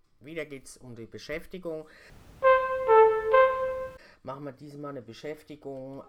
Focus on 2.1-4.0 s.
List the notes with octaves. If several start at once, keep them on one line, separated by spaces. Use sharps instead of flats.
C5
A4
C5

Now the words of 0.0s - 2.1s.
Wieder geht es um die Beschäftigung.